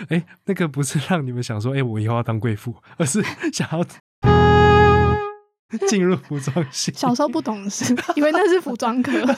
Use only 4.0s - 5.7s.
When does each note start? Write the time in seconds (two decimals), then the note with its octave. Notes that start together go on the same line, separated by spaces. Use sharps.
4.24 E2 G2 B2 G#4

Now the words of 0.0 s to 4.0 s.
哎，那个不是让你们想说，哎，我以后要当贵妇， 而是想要